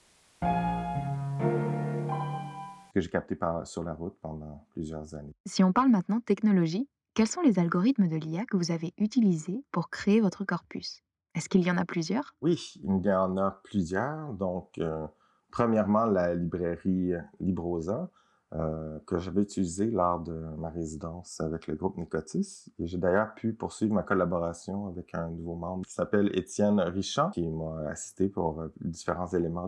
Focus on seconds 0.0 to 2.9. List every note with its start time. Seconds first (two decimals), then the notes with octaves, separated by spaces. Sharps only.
0.42 A#1 F3 F5 G#5
0.95 C#3
1.39 D3 F#3 A3 F4 A#4
2.09 G5 B5